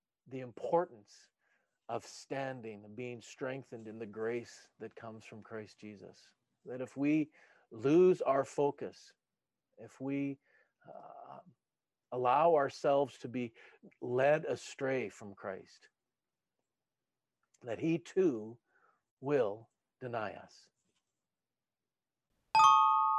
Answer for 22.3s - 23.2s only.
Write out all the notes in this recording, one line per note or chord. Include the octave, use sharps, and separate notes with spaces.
A5 C#6 D#6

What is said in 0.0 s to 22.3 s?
the importance of standing and being strengthened in the grace that comes from Christ Jesus. That if we lose our focus, if we uh, allow ourselves to be led astray from Christ, that He too will deny us.